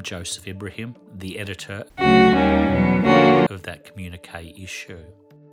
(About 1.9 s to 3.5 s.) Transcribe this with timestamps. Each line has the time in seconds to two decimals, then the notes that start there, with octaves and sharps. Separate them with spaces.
1.99 D2 C#3 F#3 A3 F#4
2.34 D#2 D#3 G3 A#3 C#4
2.70 E2 B2 F#3 B3
3.04 D3 F3 A#3 C#4 F4 F#4